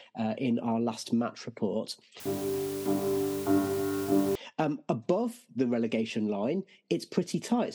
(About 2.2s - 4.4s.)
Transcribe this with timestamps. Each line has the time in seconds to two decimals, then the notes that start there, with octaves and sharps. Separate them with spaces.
2.25 G2 D3 G3
2.86 G2 D3 G3
3.46 G2 D3 G3
4.08 G2 D3 G3